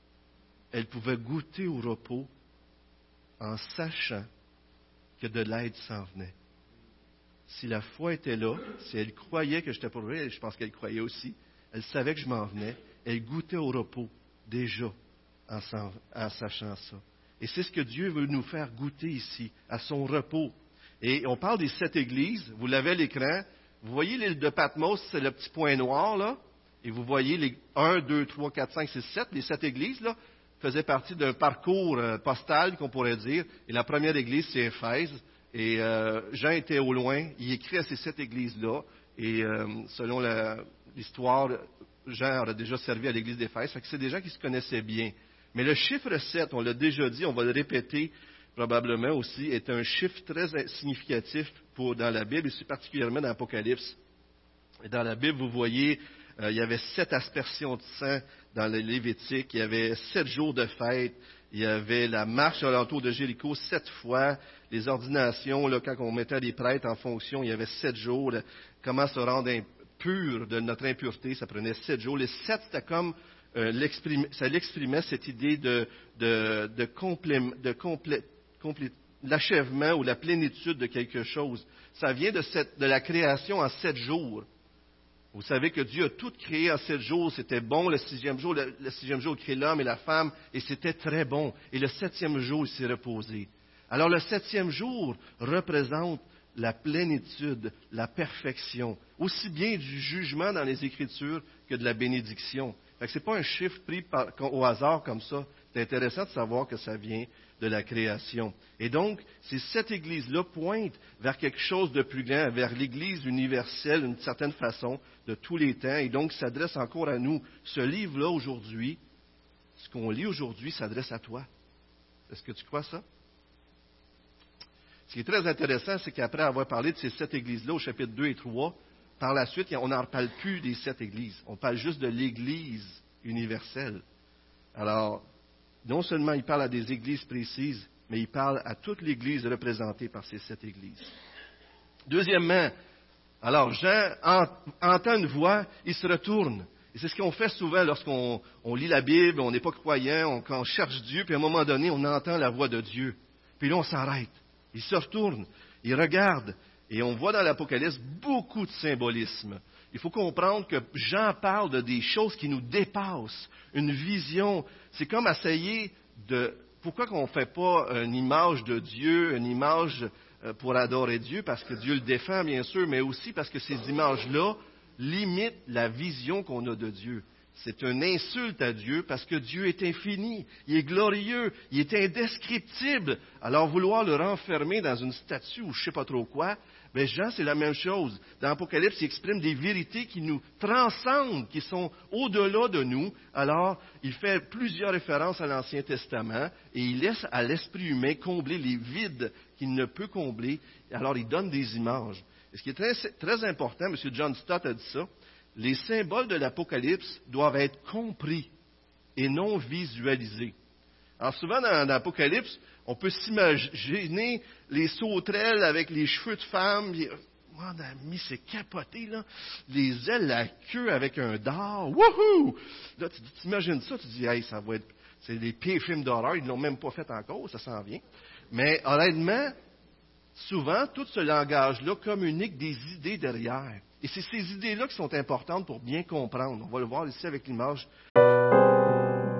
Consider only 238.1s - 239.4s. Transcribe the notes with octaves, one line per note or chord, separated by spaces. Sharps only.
B2 B4 D5
G3 C4 G#4 C5
B2
G3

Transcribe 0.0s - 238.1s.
elle pouvait goûter au repos en sachant que de l'aide s'en venait. Si la foi était là, si elle croyait que j'étais pour elle, je pense qu'elle croyait aussi, elle savait que je m'en venais, elle goûtait au repos déjà en, en sachant ça. Et c'est ce que Dieu veut nous faire goûter ici, à son repos. Et on parle des sept églises, vous l'avez à l'écran, Vous voyez l'île de Patmos, c'est le petit point noir, là, et vous voyez les 1, 2, 3, 4, 5, 6, 7, les sept églises, là, faisaient partie d'un parcours euh, postal, qu'on pourrait dire. Et la première église, c'est Éphèse. Et euh, Jean était au loin, il écrit à ces sept églises-là. Et euh, selon l'histoire, Jean aurait déjà servi à l'église d'Éphèse. Fait que c'est des gens qui se connaissaient bien. Mais le chiffre 7, on l'a déjà dit, on va le répéter probablement aussi, est un chiffre très significatif pour, dans la Bible, et particulièrement dans l'Apocalypse. Dans la Bible, vous voyez, euh, il y avait sept aspersions de sang dans le Lévitique, il y avait sept jours de fête, il y avait la marche alentour de Jéricho sept fois, les ordinations, là, quand on mettait les prêtres en fonction, il y avait sept jours, comment se rendre pur de notre impureté, ça prenait sept jours. Les sept, c'était comme euh, ça l'exprimait cette idée de, de, de, de l'achèvement ou la plénitude de quelque chose. Ça vient de, de la création en sept jours. Vous savez que Dieu a tout créé en sept jours, c'était bon. Le sixième jour, le, sixième jour, il crée l'homme et la femme, et c'était très bon. Et le septième jour, il s'est reposé. Alors le septième jour représente la plénitude, la perfection, aussi bien du jugement dans les Écritures que de la bénédiction. Ce n'est pas un chiffre pris au hasard comme ça. C'est intéressant de savoir que ça vient de la création. Et donc, ces sept églises-là pointent vers quelque chose de plus grand, vers l'Église universelle d'une certaine façon, de tous les temps, et donc s'adresse encore à nous. Ce livre-là aujourd'hui, ce qu'on lit aujourd'hui s'adresse à toi. Est-ce que tu crois ça? Ce qui est très intéressant, c'est qu'après avoir parlé de ces sept églises-là au chapitre 2 et 3, par la suite, on n'en parle plus des sept églises. On parle juste de l'Église universelle. Alors, non seulement il parle à des églises précises, mais il parle à toute l'Église représentée par ces sept églises. Deuxièmement, alors Jean entend une voix, il se retourne. Et c'est ce qu'on fait souvent lorsqu'on lit la Bible, on n'est pas croyant, on, on, cherche Dieu, puis à un moment donné, on entend la voix de Dieu. Puis là, on s'arrête. Il se retourne, il regarde, et on voit dans l'Apocalypse beaucoup de symbolisme. Il faut comprendre que Jean parle de des choses qui nous dépassent, une vision. C'est comme essayer de... Pourquoi qu'on ne fait pas une image de Dieu, une image euh, pour adorer Dieu, parce que Dieu le défend, bien sûr, mais aussi parce que ces images-là limitent la vision qu'on a de Dieu. C'est une insulte à Dieu parce que Dieu est infini, il est glorieux, il est indescriptible. Alors vouloir le renfermer dans une statue ou je sais pas trop quoi, mais Jean, c'est la même chose. Dans l'Apocalypse, il exprime des vérités qui nous transcendent, qui sont au-delà de nous. Alors, il fait plusieurs références à l'Ancien Testament et il laisse à l'esprit humain combler les vides qu'il ne peut combler. Alors, il donne des images. Et ce qui est très, très important, M. John Stott a dit ça, les symboles de l'Apocalypse doivent être compris et non visualisés. Alors souvent dans, l'Apocalypse, on peut s'imaginer les sauterelles avec les cheveux de femme. Mon ami, c'est capoté, là. Les ailes, la queue avec un dard. Wouhou! Là, tu t'imagines ça, tu dis, hey, ça va être, c'est les pires films d'horreur, ils l'ont même pas fait encore, ça s'en vient. Mais honnêtement, souvent, tout ce langage-là communique des idées derrière. Et c'est ces idées-là qui sont importantes pour bien comprendre. On va le voir ici avec l'image